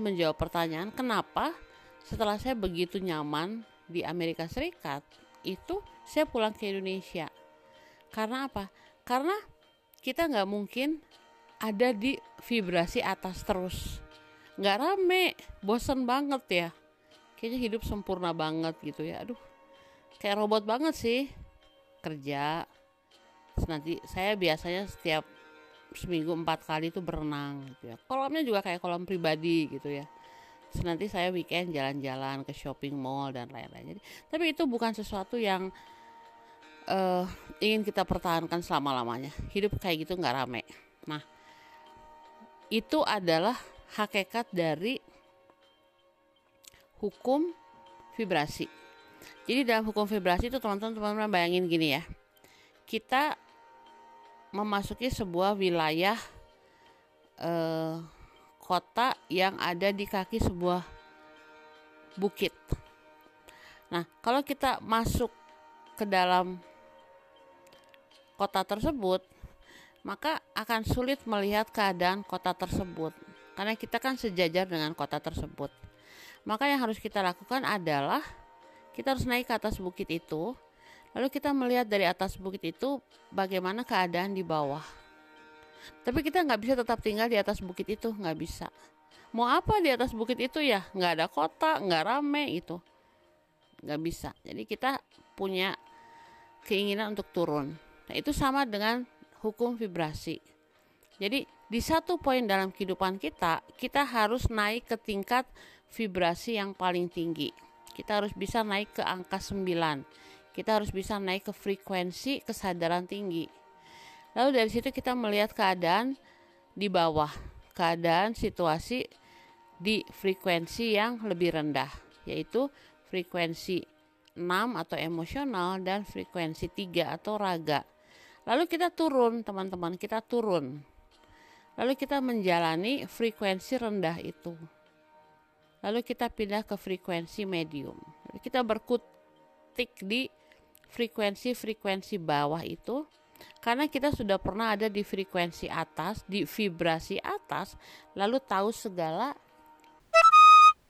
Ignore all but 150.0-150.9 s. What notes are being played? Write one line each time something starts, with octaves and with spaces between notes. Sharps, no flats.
E5
E6
D#6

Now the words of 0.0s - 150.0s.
menjawab pertanyaan kenapa setelah saya begitu nyaman di Amerika Serikat itu saya pulang ke Indonesia. Karena apa? Karena kita nggak mungkin ada di vibrasi atas terus. Nggak rame, bosen banget ya. Kayaknya hidup sempurna banget gitu ya. Aduh, kayak robot banget sih. Kerja. Nanti saya biasanya setiap seminggu empat kali itu berenang gitu ya. Kolamnya juga kayak kolam pribadi gitu ya nanti saya weekend jalan-jalan ke shopping mall dan lain-lain. Tapi itu bukan sesuatu yang uh, ingin kita pertahankan selama-lamanya. Hidup kayak gitu nggak rame. Nah, itu adalah hakikat dari hukum vibrasi. Jadi dalam hukum vibrasi itu teman-teman bayangin gini ya. Kita memasuki sebuah wilayah uh, kota yang ada di kaki sebuah bukit. Nah, kalau kita masuk ke dalam kota tersebut, maka akan sulit melihat keadaan kota tersebut karena kita kan sejajar dengan kota tersebut. Maka yang harus kita lakukan adalah kita harus naik ke atas bukit itu, lalu kita melihat dari atas bukit itu bagaimana keadaan di bawah. Tapi kita nggak bisa tetap tinggal di atas bukit itu nggak bisa. Mau apa di atas bukit itu ya? Nggak ada kota nggak rame itu. Nggak bisa. Jadi kita punya keinginan untuk turun. Nah itu sama dengan hukum vibrasi. Jadi di satu poin dalam kehidupan kita kita harus naik ke tingkat vibrasi yang paling tinggi. Kita harus bisa naik ke angka 9 kita harus bisa naik ke frekuensi kesadaran tinggi Lalu dari situ kita melihat keadaan di bawah, keadaan situasi di frekuensi yang lebih rendah, yaitu frekuensi 6 atau emosional dan frekuensi 3 atau raga. Lalu kita turun, teman-teman, kita turun. Lalu kita menjalani frekuensi rendah itu. Lalu kita pindah ke frekuensi medium. Lalu kita berkutik di frekuensi-frekuensi bawah itu karena kita sudah pernah ada di frekuensi atas, di vibrasi atas, lalu tahu segala